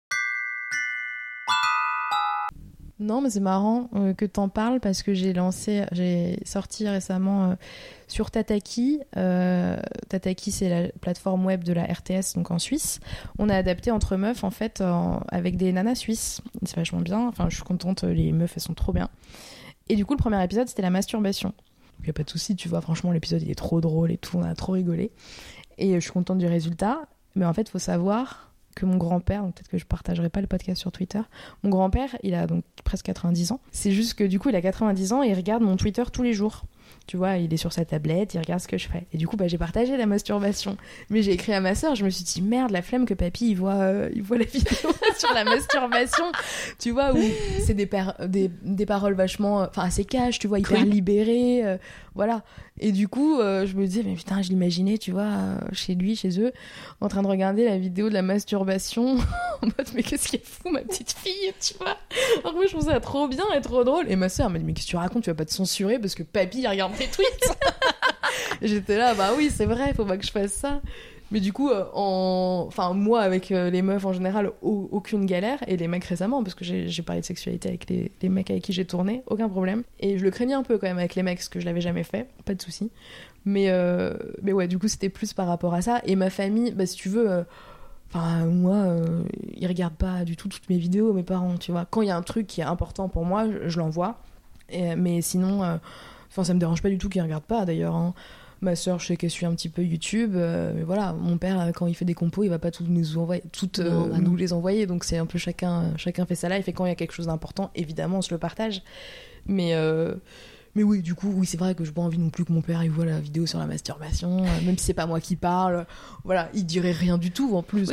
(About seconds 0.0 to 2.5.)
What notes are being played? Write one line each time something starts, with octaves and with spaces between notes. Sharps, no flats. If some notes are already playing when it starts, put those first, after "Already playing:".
D6 F#6 G6 B6 C7
F#6 A6 B6 C7 F#7
A5 B5 D6 F6 F#6 E7
D#6 F#6 B6 D#7 E7
G#5 D#6 E6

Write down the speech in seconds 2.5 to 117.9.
Non, mais c'est marrant euh, que tu en parles parce que j'ai lancé, j'ai sorti récemment euh, sur Tataki. Euh, Tataki, c'est la plateforme web de la RTS, donc en Suisse. On a adapté entre meufs, en fait, avec des nanas suisses. C'est vachement bien. Enfin, je suis contente, les meufs, elles sont trop bien. Et du coup, le premier épisode, c'était la masturbation. Il n'y a pas de souci, tu vois, franchement, l'épisode, il est trop drôle et tout, on a trop rigolé. Et je suis contente du résultat. Mais en fait, il faut savoir que mon grand-père, donc peut-être que je partagerai pas le podcast sur Twitter, mon grand-père, il a donc presque 90 ans. C'est juste que du coup, il a 90 ans et il regarde mon Twitter tous les jours. Tu vois, il est sur sa tablette, il regarde ce que je fais. Et du coup, bah, j'ai partagé la masturbation. Mais j'ai écrit à ma soeur, je me suis dit, merde, la flemme que papy, il voit, euh, il voit la vidéo sur la masturbation. Tu vois, où c'est des, des, des, paroles vachement, enfin, assez cash, tu vois, hyper libérées. Euh, voilà. Et du coup, euh, je me disais, mais putain, je l'imaginais, tu vois, chez lui, chez eux, en train de regarder la vidéo de la masturbation, en mode, mais qu'est-ce qui est fou, ma petite fille, tu vois. Alors moi, je trouve ça trop bien et trop drôle. Et ma soeur m'a dit, mais qu'est-ce que tu racontes, tu vas pas te censurer parce que papy, il regarde tweets. J'étais là, bah oui, c'est vrai, faut pas que je fasse ça. Mais du coup, euh, en... enfin, moi, avec euh, les meufs en général, aucune galère. Et les mecs récemment, parce que j'ai parlé de sexualité avec les, mecs avec qui j'ai tourné, aucun problème. Et je le craignais un peu quand même avec les mecs, parce que je l'avais jamais fait, pas de souci. Mais, euh, mais ouais, du coup, c'était plus par rapport à ça. Et ma famille, bah, si tu veux. Enfin, moi, ils regardent pas du tout toutes mes vidéos, mes parents, tu vois. Quand il y a un truc qui est important pour moi, je, l'envoie. Mais sinon, enfin, ça me dérange pas du tout qu'ils regardent pas, d'ailleurs. Hein. Ma soeur, je sais qu'elle suit un petit peu YouTube. Euh, mais voilà, mon père, euh, quand il fait des compos, il va pas toutes nous envoyer, toutes euh, bah nous les envoyer. Donc c'est un peu chacun, chacun fait ça là. Et quand il y a quelque chose d'important, évidemment, on se le partage. Mais mais oui, du coup, oui, c'est vrai que je n'ai pas envie non plus que mon père il voit la vidéo sur la masturbation, même si c'est pas moi qui parle. Voilà, il dirait rien du tout en plus.